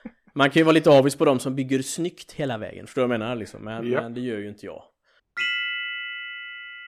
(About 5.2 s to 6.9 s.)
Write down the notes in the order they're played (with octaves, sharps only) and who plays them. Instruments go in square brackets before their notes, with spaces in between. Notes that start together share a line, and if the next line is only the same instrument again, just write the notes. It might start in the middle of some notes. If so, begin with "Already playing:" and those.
[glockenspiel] F6 B6 C7 D#7 E7 F#7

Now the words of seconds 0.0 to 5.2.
Man kan ju vara lite avis på dem som bygger snyggt hela vägen, förstår du vad jag menar liksom? Men, Ja. men det gör ju inte jag.